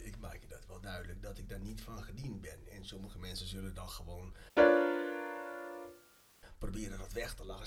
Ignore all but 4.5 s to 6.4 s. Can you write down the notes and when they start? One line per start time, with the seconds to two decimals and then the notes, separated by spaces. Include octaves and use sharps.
4.57 D4 F4 A#4 B4 C#5 D5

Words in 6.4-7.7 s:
proberen dat weg te lachen.